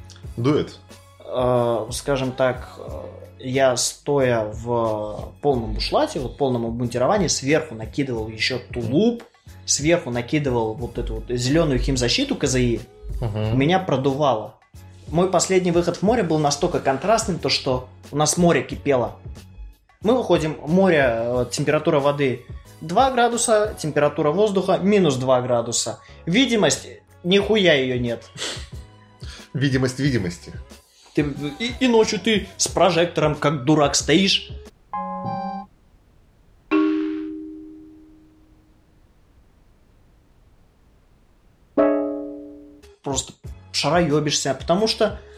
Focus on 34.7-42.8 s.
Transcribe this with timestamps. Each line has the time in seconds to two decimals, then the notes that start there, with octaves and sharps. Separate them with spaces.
34.93 F#3 G#5 C6
35.24 A#2 E3 G3 G5
35.38 G3
36.71 D#4 G4
41.77 D4 G#4 C#5 D#5 E5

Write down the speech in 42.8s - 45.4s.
просто шароебишься, потому что